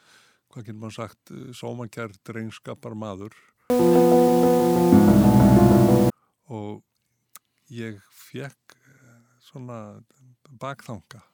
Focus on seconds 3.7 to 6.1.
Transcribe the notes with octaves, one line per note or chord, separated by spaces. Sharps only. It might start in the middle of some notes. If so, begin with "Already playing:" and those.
Already playing: B3
F3
B3
B3
F3
B3
F3
F3
G#2
C2
B2
C2
F4
C2
B3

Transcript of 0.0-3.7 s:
hvað getur maður sagt, sómakjær drengskapar maður